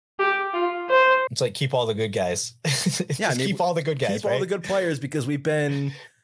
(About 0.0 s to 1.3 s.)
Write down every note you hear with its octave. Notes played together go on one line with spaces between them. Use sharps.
G4
F4
C5